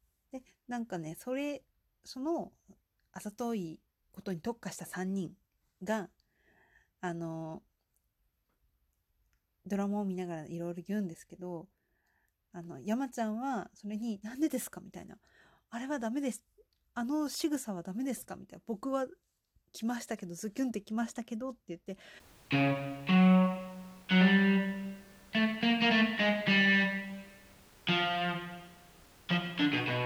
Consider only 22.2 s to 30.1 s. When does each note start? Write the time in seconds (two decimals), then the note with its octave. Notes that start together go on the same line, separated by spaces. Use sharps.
22.52 C#3
23.09 F#3
24.11 F#3
24.21 G3
25.35 A3
25.63 A#3
25.82 A#3
25.91 A3
26.20 G#3
26.48 G3
27.89 F3
29.30 F3
29.59 D3
29.73 B2
29.88 B2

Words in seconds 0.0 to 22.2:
う。で、なんかね、それ、その、あざとい ことに特化した3人 が、あの、ドラマを見ながらいろいろ言うんですけど、あの、山ちゃんはそれになんでですか？みたいな。あれはダメです。あの仕草はダメですか？みたいな。僕は来ましたけど、ズキュンって来ましたけどって言って、